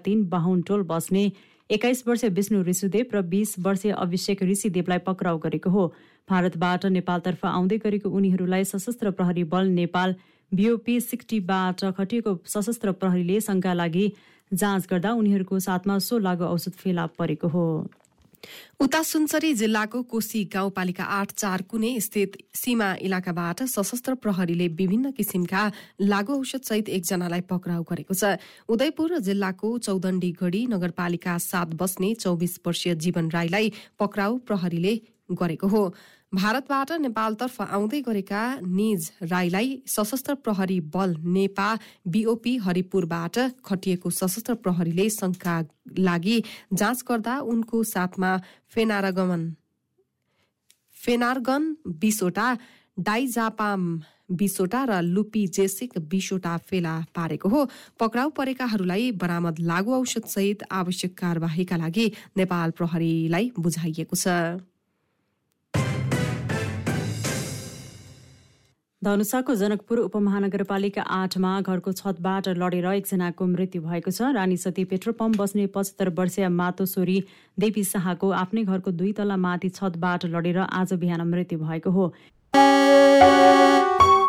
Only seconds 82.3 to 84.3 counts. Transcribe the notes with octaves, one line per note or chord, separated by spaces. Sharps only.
C#4 G4 G#5
C#5
F#4 G4 F#5
G4 C#6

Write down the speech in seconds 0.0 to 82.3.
तीन बाहुन टोल बस्ने एक्काइस वर्षीय विष्णु ऋषुदेव र बीस वर्षीय अभिषेक ऋषिदेवलाई पक्राउ गरेको हो। भारतबाट नेपालतर्फ आउँदै गरेको उनीहरूलाई सशस्त्र प्रहरी बल नेपाल बिओपी सिक्टीबाट खटिएको सशस्त्र प्रहरीले शङ्का लागि जाँच गर्दा उनीहरूको साथमा सो लागु औषध फेला परेको हो। उता सुनसरी जिल्लाको कोशी गाउँपालिका आठ चार कुने स्थित सीमा इलाकाबाट सशस्त्र प्रहरीले विभिन्न किसिमका लागु औषध सहित एकजनालाई पक्राउ गरेको छ। उदयपुर जिल्लाको चौदण्डी गढी नगरपालिका सात बस्ने चौबिस वर्षीय जीवन राईलाई पक्राउ प्रहरीले गरेको हो। भारतबाट नेपालतर्फ आउँदै गरेका निज राईलाई सशस्त्र प्रहरी बल नेपा बीओपी हरिपुरबाट खटिएको सशस्त्र प्रहरीले शंका लागि जाँच गर्दा उनको साथमा फेनारगमन फेनारगन बिसवटा डाइजापाम बिसवटा र लुपी जेसिक बिसवटा फेला पारेको हो। पक्राउ परेकाहरूलाई बरामद लागु औषध सहित आवश्यक कार्यवाहीका लागि नेपाल प्रहरीलाई बुझाइएको छ। धनुषाको जनकपुर उपमहानगरपालिका आठमा घरको छतबाट लडेर एकजनाको मृत्यु भएको छ। रानी सती पेट्रोल पम्प बस्ने पचहत्तर वर्षीय मातोश्वरी देवी शाहको आफ्नै घरको दुई तला माथि छतबाट लडेर आज बिहान मृत्यु भएको हो।